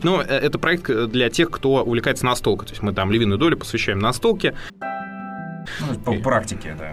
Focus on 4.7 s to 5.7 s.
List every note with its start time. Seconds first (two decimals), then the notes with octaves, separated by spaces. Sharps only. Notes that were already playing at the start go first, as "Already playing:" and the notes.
Already playing: G3
4.81 C4 E5 G5
5.00 G3
5.20 B3
5.38 E3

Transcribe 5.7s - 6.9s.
Ну, по практике, да.